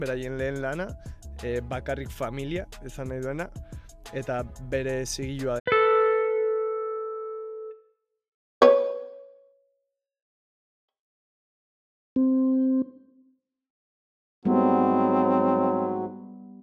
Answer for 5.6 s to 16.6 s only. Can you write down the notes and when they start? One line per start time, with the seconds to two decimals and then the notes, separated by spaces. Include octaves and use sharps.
5.67 A4 B4
8.62 B4 C#5
12.16 C4
14.45 G#2 F#3 G3 B3 C4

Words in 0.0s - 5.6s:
beraien lehen lana, e, bakarrik familia, ezan nahi duena, eta bere zigilua